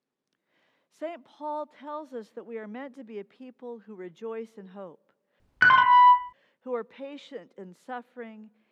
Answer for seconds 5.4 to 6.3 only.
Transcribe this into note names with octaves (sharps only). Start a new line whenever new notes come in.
F#6
C6
B5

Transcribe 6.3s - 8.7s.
who are patient in suffering,